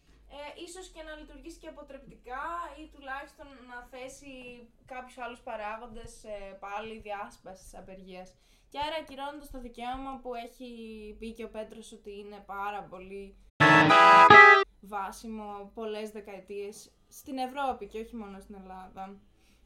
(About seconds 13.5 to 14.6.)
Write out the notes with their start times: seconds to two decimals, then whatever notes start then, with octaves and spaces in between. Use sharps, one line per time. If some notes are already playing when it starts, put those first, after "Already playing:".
13.61 D3 D#3 C#5 E5 A5
13.90 E4 G#4 B4 G5 B5
14.30 G4 G#4 E5 G#5